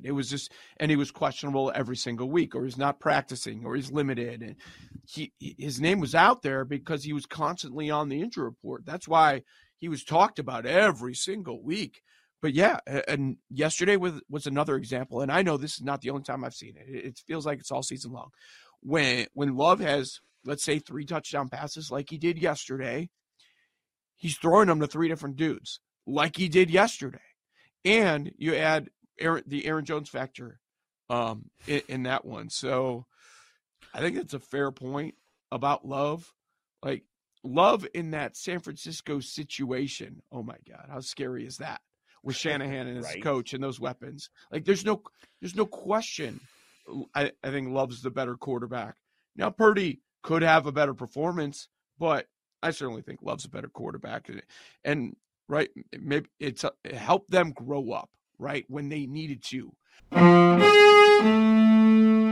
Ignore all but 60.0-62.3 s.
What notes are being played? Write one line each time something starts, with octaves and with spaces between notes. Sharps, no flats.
F3
G#4
A3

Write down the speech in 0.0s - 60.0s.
It was just, and he was questionable every single week, or he's not practicing, or he's limited. And he, his name was out there because he was constantly on the injury report. That's why he was talked about every single week. But yeah, and yesterday was was another example. And I know this is not the only time I've seen it. It feels like it's all season long. When when Love has, let's say, three touchdown passes like he did yesterday, he's throwing them to three different dudes like he did yesterday and you add Aaron, the Aaron Jones factor um, in, in, that one. So I think it's a fair point about Love. Like Love in that San Francisco situation. Oh my God, how scary is that? With Shanahan and his right. coach and those weapons. Like there's no there's no question. I, I think Love's the better quarterback. Now Purdy could have a better performance, but I certainly think Love's a better quarterback. And right? Maybe it's uh, it helped them grow up, right? When they needed to.